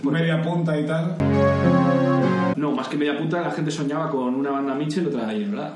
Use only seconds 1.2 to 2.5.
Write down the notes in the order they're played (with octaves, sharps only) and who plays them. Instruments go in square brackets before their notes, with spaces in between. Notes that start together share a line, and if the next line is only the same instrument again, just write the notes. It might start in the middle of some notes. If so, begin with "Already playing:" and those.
Already playing: [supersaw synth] F#2 C#3 G#3
C#5
C#3 F3 C4
A#2 F#3 C#4 C5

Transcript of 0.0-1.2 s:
Media punta y tal.